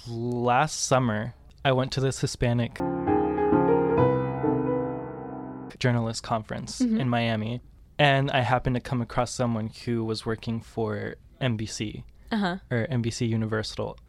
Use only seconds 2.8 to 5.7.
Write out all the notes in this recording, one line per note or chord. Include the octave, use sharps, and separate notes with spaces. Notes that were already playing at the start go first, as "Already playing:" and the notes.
Already playing: D#2 C#3 F3
D#2 G#4
G#4
C#3 F3
A#4
A#4
C2 B4
C3 D#3 A4
B4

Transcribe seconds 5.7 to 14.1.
journalist conference in Miami and I happened to come across someone who was working for NBC Uh huh. or NBC Universal